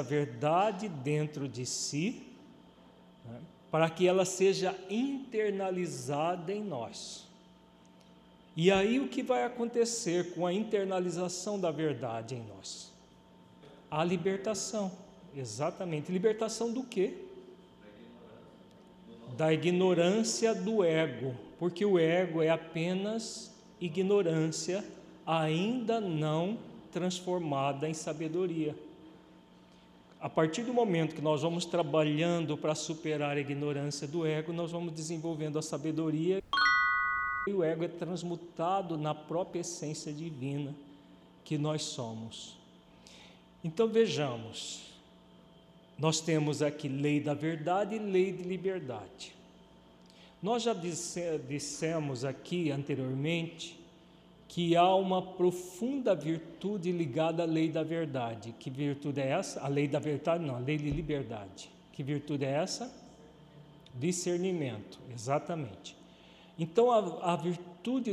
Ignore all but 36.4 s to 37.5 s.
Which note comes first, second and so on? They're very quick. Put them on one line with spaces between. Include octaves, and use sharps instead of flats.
C#6 F#6 D#6 B6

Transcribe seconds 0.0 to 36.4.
verdade dentro de si, né, para que ela seja internalizada em nós. E aí o que vai acontecer com a internalização da verdade em nós? A libertação, exatamente. Libertação do quê? Da ignorância do ego, porque o ego é apenas ignorância ainda não transformada em sabedoria. A partir do momento que nós vamos trabalhando para superar a ignorância do ego, nós vamos desenvolvendo a sabedoria